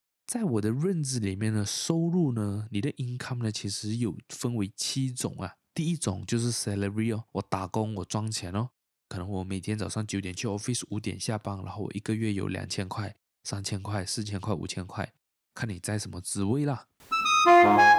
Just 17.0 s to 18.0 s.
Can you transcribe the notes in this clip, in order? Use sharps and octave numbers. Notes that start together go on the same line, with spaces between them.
E6
D#6
F4
G#2
G#5